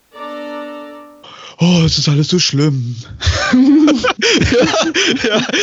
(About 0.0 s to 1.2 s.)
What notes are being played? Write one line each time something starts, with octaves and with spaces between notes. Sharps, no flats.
B3 D4 A4 D5 A#5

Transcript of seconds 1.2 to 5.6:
oh, es ist alles so schlimm. ja,